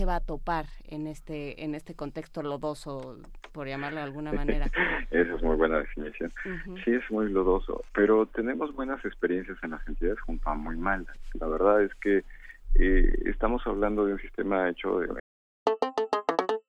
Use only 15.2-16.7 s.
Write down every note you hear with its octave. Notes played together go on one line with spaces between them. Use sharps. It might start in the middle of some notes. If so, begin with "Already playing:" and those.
A3
C4
A3
G#3
E3
F#3
A3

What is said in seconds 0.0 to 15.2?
va a topar en este en este contexto lodoso, por llamarlo de alguna manera. Esa es muy buena definición. Sí, es muy lodoso, pero tenemos buenas experiencias en las entidades junto a muy malas. La verdad es que eh, estamos hablando de un sistema hecho